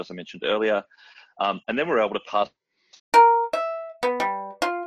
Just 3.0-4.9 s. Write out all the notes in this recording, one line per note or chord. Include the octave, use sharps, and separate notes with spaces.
A#4
E5
B3
G3
F4